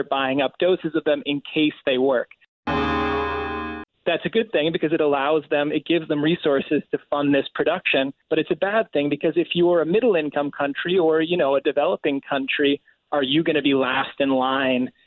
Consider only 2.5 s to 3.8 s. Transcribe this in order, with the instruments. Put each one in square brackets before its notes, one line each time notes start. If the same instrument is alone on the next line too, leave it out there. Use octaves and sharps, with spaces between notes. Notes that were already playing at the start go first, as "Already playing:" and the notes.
[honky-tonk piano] D#2 [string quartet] A2 C#3 D5